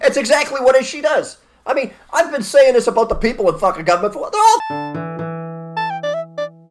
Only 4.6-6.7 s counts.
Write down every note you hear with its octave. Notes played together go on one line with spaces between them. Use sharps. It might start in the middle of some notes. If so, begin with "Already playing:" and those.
Already playing: A5
D3
E3
E3
A5
G5
D5
E5
D5